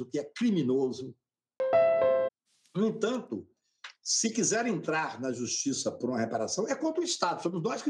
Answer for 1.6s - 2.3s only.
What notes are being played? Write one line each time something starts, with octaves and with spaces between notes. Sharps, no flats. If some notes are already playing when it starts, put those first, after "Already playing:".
Already playing: C5
E5
C5